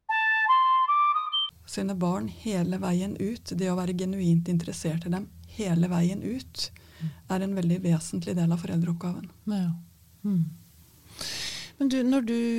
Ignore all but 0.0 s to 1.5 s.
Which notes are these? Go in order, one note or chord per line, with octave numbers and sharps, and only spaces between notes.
A5
C6
D6
D#6
G7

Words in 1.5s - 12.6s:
sine barn hele veien ut, det å være genuint interessert i dem hele veien ut, er en veldig vesentlig del av foreldreoppgaven. Ja. Mm. Men du, når du